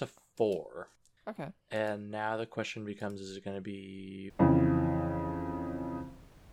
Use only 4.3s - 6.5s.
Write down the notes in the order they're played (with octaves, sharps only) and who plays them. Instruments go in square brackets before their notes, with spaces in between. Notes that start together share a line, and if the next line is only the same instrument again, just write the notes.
[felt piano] F2 C#3 E3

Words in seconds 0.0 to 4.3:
a 4. Okay. And now the question becomes is it going to be